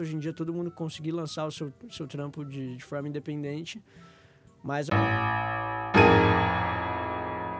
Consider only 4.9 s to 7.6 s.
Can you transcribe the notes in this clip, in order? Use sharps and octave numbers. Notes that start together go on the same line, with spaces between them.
A1
A1 F2 G#2 G#4 A#4 D#7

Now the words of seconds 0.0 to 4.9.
hoje em dia todo mundo conseguir lançar o seu, seu trampo de, de forma independente. Mas